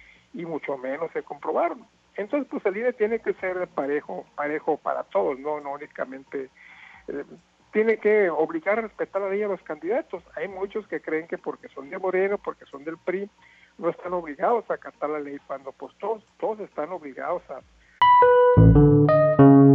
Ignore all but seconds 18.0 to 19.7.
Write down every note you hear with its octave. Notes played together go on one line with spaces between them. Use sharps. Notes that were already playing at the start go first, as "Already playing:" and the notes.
B5
B4
A1
D3
D#5
C#3